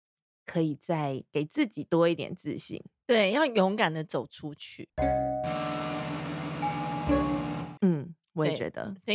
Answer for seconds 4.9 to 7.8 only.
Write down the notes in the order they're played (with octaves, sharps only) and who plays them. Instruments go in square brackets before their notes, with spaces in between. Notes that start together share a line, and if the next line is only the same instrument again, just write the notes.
[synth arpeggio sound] C2 C#4 [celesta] D#5 F#5
[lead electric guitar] E2 D3
[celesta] G#5
[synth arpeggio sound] C2 D4 C#5